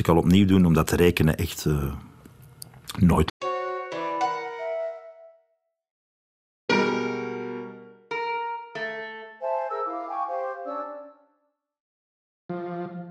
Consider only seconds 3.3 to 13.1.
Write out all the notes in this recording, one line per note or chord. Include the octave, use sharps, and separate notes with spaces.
F#4 C5 C#5
E3 D5 B5
A#4 F#5
E5
B2 G3 G#3 A#4
A#4
A3
C5 E5 G#5 A5
G#4 A#4 E6
E4 F5 D6
G5 G#5 C#6 D6
G4 C5 F5
C#4 D4 D5 E6
F3